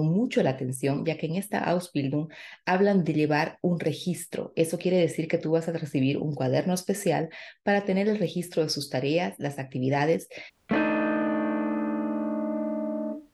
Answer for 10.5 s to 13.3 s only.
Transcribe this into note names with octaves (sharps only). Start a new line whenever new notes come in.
A3 D4 D#4